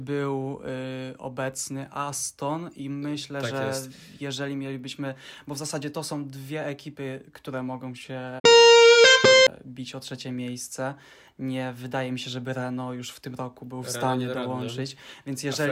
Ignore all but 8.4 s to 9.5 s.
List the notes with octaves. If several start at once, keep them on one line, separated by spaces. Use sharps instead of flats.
A#4
C5
C5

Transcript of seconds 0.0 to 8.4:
był y, obecny Aston i myślę, tak że jest. jeżeli mielibyśmy, bo w zasadzie to są dwie ekipy, które mogą się